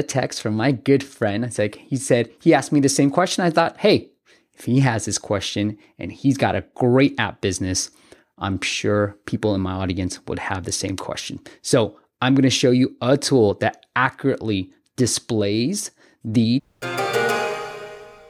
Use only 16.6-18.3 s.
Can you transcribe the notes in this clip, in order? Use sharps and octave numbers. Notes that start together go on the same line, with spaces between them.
C3 F3 F4
D#3 G3 G4
G#3 A#3 A#4
D#3 G#3 G#4